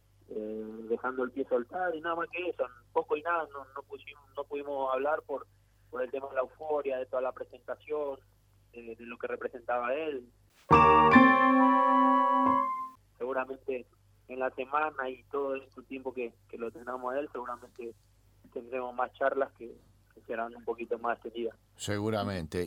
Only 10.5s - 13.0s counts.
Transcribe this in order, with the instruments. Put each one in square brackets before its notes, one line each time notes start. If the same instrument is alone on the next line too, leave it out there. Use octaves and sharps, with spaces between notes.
[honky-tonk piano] D#2 D6 E7 [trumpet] C#5 [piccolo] A#5
[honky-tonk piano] C4 A6 D7 [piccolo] C6
[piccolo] B5
[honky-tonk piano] C6